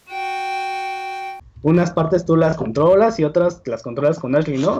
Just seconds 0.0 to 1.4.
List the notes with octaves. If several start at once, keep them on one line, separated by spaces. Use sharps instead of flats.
F#4 G5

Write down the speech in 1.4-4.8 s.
Unas partes tú las controlas y otras las controlas con Ashley, ¿no?